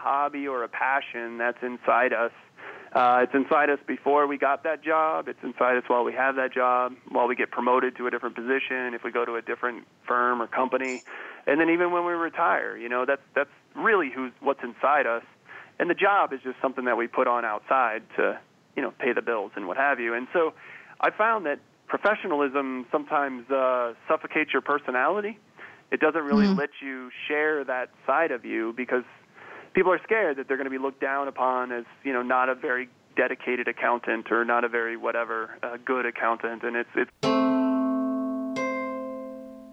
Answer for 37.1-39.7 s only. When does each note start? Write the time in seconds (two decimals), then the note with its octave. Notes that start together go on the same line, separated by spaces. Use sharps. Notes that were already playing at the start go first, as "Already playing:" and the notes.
37.23 A3 C4
38.56 C5